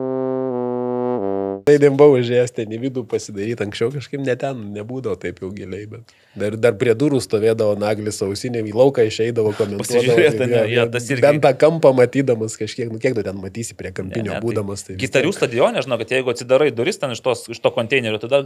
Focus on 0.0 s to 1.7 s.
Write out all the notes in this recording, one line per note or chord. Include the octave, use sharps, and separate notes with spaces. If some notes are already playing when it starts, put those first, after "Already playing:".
Already playing: C3
B2
G2